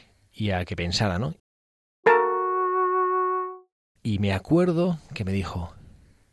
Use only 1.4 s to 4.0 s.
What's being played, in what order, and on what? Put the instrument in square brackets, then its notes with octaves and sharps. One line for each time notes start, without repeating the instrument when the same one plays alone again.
[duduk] F#4 [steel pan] A4 A#4 A5